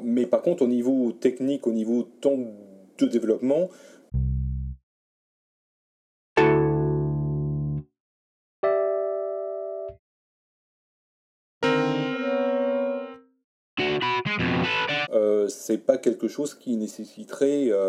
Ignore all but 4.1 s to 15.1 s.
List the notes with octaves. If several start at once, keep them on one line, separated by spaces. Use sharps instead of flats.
C2
D2 E4 F#4 A4 A5
G4 D5 E5
D3 D#3 C4 A#4
B3 C#5
D3 F#4
F#4 B5
G#3
F2 B2
A4 B4
D5 F#5